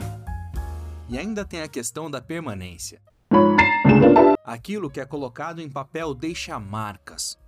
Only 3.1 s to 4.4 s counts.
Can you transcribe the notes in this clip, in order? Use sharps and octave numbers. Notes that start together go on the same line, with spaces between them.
G#2 F3 C#5 B5
A#5 A6 C7 E7
C#2 D3 A3 G#4 E7
A#3 B3 C#4 D4 F4
D4 F4 G4 B4 E5 A5